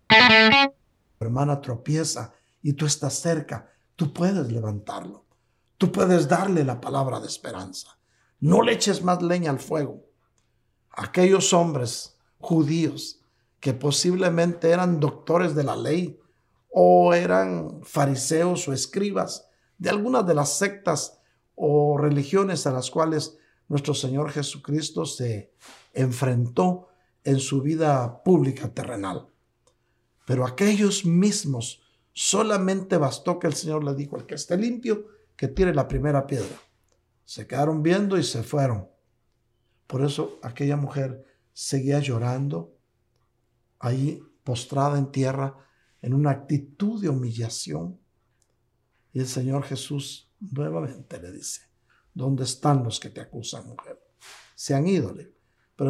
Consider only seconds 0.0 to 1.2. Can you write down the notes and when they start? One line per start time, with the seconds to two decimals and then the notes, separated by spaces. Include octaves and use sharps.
0.11 A3
0.20 B3
0.29 A3
0.52 C#4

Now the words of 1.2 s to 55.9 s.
hermana tropieza y tú estás cerca, tú puedes levantarlo. Tú puedes darle la palabra de esperanza. No le eches más leña al fuego. Aquellos hombres judíos que posiblemente eran doctores de la ley o eran fariseos o escribas de algunas de las sectas o religiones a las cuales nuestro Señor Jesucristo se enfrentó en su vida pública terrenal. Pero aquellos mismos solamente bastó que el Señor le dijo, el que esté limpio, que tire la primera piedra. Se quedaron viendo y se fueron. Por eso aquella mujer seguía llorando ahí postrada en tierra en una actitud de humillación. Y el Señor Jesús nuevamente le dice, ¿dónde están los que te acusan, mujer? Se han ido. Pero